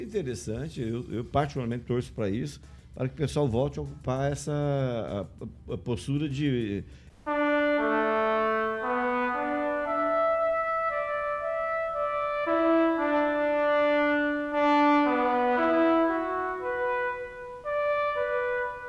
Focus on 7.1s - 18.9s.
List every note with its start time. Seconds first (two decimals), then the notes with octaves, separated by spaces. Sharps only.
7.28 D4
7.79 A3
8.83 B3
9.35 D4
9.87 E5
10.39 E5
10.91 D5
11.43 E5
11.95 D5
12.47 E4
12.99 D4
14.54 D4
15.06 B3
15.58 E4
16.10 F#4
16.62 B4
17.65 D5
18.17 B4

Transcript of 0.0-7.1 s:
interessante, eu, eu particularmente torço para isso, para que o pessoal volte a ocupar essa a, a postura de,